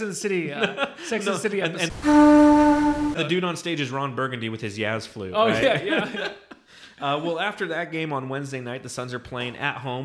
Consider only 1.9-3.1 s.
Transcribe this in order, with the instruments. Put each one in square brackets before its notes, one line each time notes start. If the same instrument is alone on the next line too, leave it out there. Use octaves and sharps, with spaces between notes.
[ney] D4